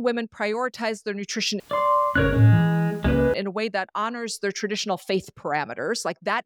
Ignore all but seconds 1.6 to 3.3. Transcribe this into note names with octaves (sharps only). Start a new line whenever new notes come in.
D5 C6
G1 C#3 C#4 A#4 C#5 F#6
A2 G#3 C#4
E3
C#2 G#3 A#3 C#4 B4